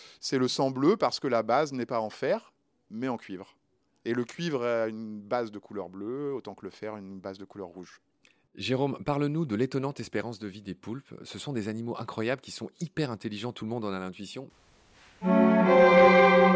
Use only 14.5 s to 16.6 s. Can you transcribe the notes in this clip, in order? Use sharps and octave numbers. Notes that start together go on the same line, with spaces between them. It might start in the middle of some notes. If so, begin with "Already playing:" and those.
F#3 A3 C#4
F#3 G4 C5
F#3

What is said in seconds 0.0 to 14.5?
c'est le sang bleu parce que la base n'est pas en fer, mais en cuivre. Et le cuivre a une base de couleur bleue, autant que le fer a une base de couleur rouge. Jérôme, parle-nous de l'étonnante espérance de vie des poulpes. Ce sont des animaux incroyables qui sont hyper intelligents, tout le monde en a l'intuition,